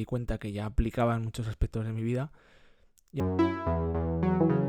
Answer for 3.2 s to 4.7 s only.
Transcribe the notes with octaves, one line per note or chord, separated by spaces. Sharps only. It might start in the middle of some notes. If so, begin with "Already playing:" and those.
Already playing: F#2 F#3
E4
E2
E2
F#3
E3
C#3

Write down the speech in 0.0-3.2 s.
di cuenta que ya aplicaba en muchos aspectos de mi vida. Y